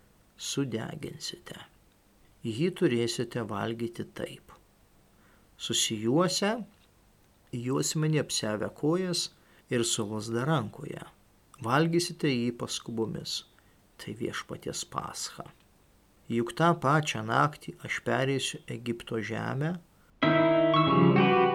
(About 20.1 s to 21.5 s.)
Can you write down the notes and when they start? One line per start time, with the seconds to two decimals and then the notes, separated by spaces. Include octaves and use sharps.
20.23 D#3 D#4 E4 E5
20.74 C#6 E6
20.87 C#3 F3 G3
21.16 F#4 G4 B4